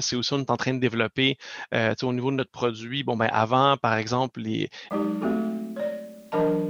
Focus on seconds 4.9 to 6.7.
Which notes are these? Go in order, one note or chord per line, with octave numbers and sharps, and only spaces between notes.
F#3 G#3 D#4 G4
A3 A#3 C4 F#4 G4 A4
C#5 D5
E3 F#3 D4 A#4 D#5 A5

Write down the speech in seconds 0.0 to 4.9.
C'est aussi, on est en train de développer euh, au niveau de notre produit. Bon, ben avant, par exemple, les,